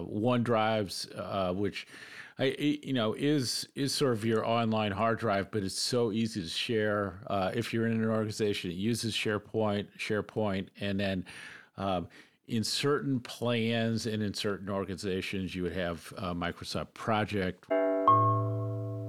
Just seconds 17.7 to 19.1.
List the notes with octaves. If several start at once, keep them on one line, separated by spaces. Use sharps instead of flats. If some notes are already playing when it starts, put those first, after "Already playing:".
Already playing: D4 G4 B4 E5
A2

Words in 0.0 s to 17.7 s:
OneDrives, uh, which I, you know, is is sort of your online hard drive, but it's so easy to share. Uh, if you're in an organization, it uses SharePoint, SharePoint, and then um, in certain plans and in certain organizations, you would have uh, Microsoft Project,